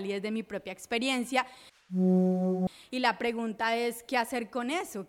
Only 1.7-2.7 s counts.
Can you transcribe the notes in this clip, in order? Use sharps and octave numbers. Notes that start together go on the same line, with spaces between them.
F#3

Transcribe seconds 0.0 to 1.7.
y desde mi propia experiencia.